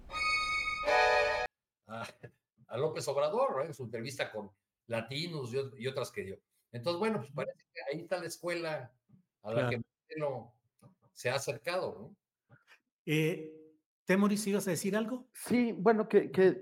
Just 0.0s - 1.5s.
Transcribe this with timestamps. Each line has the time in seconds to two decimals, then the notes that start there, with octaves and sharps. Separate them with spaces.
0.13 D#6 C#7
0.87 A4 B4 D5 D#5 F#5 G#5